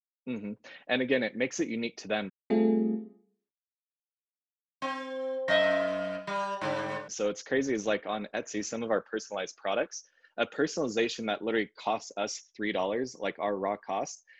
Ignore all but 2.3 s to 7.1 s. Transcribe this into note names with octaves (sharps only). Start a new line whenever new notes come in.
G3 A3 C4 F4 G#4
C4
F#2 D#5 E5
G3
G#2 D3 G3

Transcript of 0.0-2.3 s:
Mm-hmm. And again, it makes it unique to them.